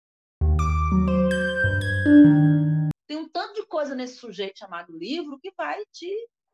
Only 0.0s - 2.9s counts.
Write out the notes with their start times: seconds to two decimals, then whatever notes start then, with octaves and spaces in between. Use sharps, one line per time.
0.41 D#2
0.59 D6
0.92 F#3
1.08 C5
1.31 G6
1.64 G2
1.81 G#6
2.06 D4
2.24 D#3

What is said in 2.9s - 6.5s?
Tem um tanto de coisa nesse sujeito chamado livro que vai te